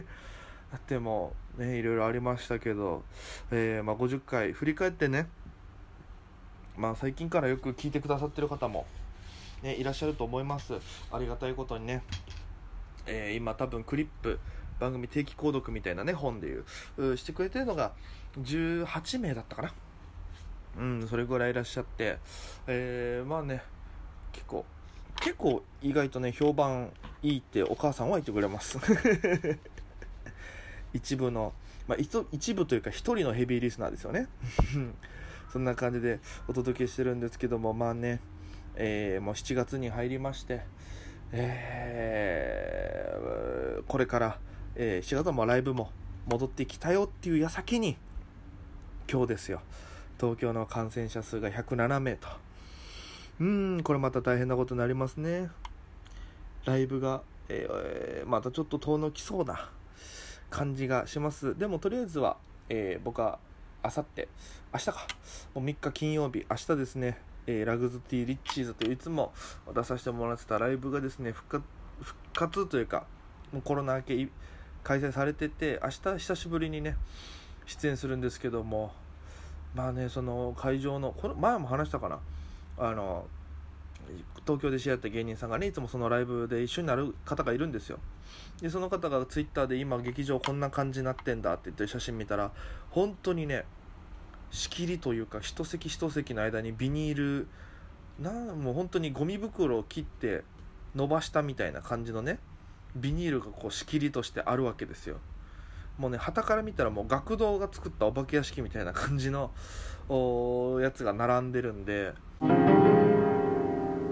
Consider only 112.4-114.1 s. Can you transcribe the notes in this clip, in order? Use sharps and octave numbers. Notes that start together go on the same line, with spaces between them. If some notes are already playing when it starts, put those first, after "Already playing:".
Already playing: C3 D#3
C#3 F3
D#3 G3
F3 G#3